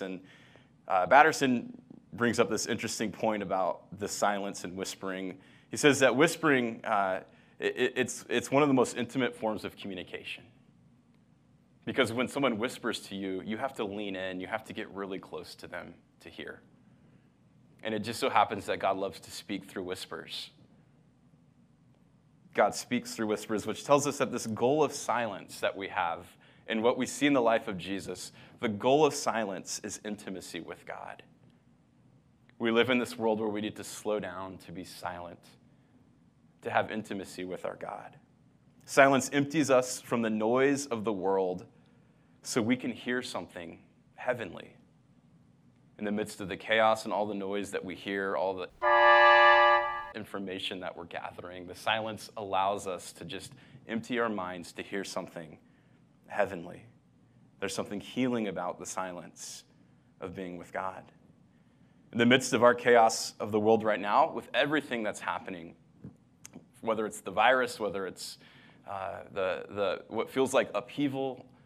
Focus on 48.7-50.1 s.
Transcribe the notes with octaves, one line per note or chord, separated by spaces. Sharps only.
F4 D5 G#5 A5 B5 D6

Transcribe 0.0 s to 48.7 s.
And uh, Batterson brings up this interesting point about the silence and whispering. He says that whispering, uh, it, it's, it's one of the most intimate forms of communication. Because when someone whispers to you, you have to lean in, you have to get really close to them to hear. And it just so happens that God loves to speak through whispers. God speaks through whispers, which tells us that this goal of silence that we have and what we see in the life of Jesus, the goal of silence is intimacy with God. We live in this world where we need to slow down, to be silent, to have intimacy with our God. Silence empties us from the noise of the world so we can hear something heavenly. In the midst of the chaos and all the noise that we hear, all the